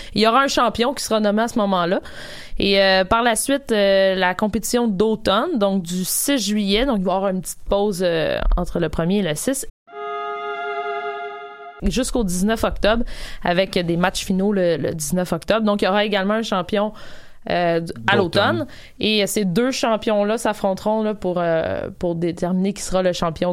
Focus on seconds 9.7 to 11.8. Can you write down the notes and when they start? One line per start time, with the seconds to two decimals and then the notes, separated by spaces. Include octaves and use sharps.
9.93 G#4 F5